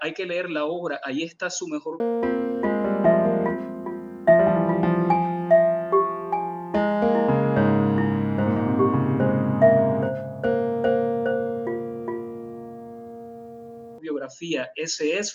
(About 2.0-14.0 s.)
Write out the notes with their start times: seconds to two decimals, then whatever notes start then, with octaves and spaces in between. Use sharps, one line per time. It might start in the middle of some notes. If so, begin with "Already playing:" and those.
Already playing: A#3 C5
2.23 C4 F4
2.63 G#3 F4
2.84 G3
3.04 F3 E5
3.25 A#3
3.46 C4 F4
3.86 F4
4.27 F3 E5
4.39 G3
4.47 F3
4.55 E3
4.69 F4
4.83 F3
5.10 G#5
5.51 E5
5.92 G4
6.32 G#5
6.74 G#3 E4
7.02 A#3
7.15 E4
7.28 C#3
7.56 G#2 C#5
7.98 E4
8.38 G#2 C5
8.47 A#2
8.56 G#2
8.66 C3
8.79 G4
8.93 C#3
9.20 G#3 C5
9.62 A#3 E5
10.03 C5
10.43 A#3 C5
10.84 A#3 C5
11.26 C5
11.67 F4
12.08 F4